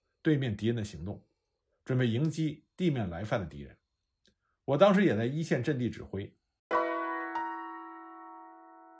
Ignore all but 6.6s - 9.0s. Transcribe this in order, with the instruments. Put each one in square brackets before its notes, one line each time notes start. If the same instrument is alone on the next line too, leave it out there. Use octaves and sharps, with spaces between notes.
[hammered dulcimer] E4 F#4 A#4 [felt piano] B4 D#5 B5
[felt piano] A#5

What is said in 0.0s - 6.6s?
对面敌人的行动，准备迎击地面来犯的敌人。我当时也在一线阵地指挥，